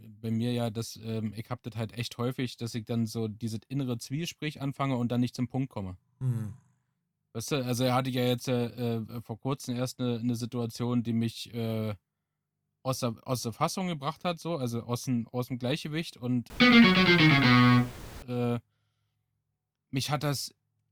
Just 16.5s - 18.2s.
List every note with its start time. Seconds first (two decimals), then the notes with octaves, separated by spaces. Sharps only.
16.61 B3
16.72 A#3
16.84 F#3
16.96 F#3
17.07 F3
17.20 D#3
17.31 C#3
17.43 B2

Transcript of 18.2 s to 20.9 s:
äh, mich hat das